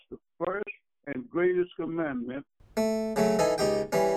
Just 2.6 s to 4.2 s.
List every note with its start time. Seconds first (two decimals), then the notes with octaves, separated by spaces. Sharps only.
2.77 A3
3.16 C#3 F#3 A3
3.39 E3 D#4 A4 G#5
3.58 C#2 D#4 G4 G5
3.92 E3 G3 C#4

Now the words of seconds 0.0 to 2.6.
the first and greatest commandment